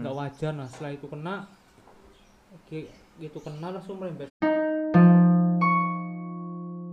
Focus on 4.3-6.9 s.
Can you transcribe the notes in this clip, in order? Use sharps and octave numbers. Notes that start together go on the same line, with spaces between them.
D#4
F3
C#6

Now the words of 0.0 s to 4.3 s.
nggak wajar. Nah, setelah itu kena Oke, gitu kena langsung merembet